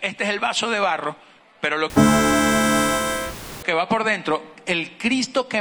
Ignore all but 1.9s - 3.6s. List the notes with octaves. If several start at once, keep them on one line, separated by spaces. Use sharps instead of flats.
D2 E4 C5